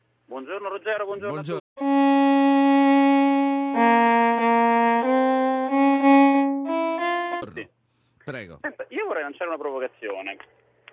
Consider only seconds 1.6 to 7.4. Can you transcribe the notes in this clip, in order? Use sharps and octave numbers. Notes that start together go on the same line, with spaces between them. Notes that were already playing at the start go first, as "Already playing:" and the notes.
C#4
A#3
A#3
C4
C#4
C#4
E4
F4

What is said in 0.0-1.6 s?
Buongiorno Ruggero, buongiorno, buongiorno.